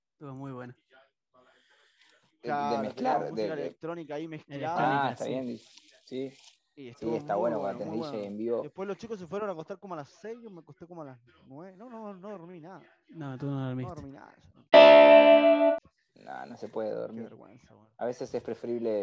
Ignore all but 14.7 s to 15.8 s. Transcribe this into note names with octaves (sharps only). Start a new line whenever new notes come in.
D4 E5